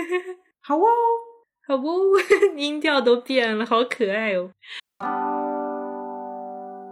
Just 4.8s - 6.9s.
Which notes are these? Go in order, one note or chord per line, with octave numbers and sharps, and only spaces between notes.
G3 B3 D4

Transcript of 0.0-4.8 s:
好哦。好不，音调都变了，好可爱哦。